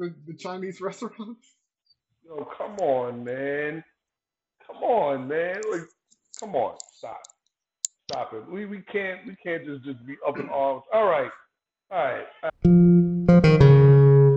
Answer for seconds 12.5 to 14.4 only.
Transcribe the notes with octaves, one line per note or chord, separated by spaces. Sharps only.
F3
F3
D#3
C#3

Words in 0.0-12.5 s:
the, the Chinese restaurant? Yo, come on, man. Come on, man. Like, come on, stop. Stop it. We we can't we can't just just be up in arms. All right. All right, all